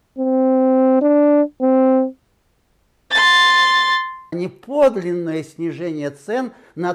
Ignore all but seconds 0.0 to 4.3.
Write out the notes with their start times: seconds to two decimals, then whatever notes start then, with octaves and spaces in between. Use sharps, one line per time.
0.19 C4
1.02 D4
1.61 C4
3.11 C6 A6